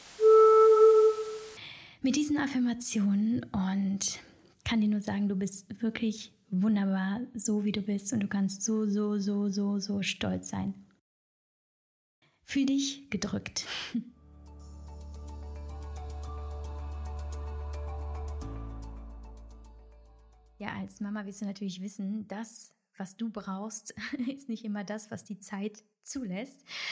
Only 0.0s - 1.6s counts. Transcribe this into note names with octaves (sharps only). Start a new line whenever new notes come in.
A4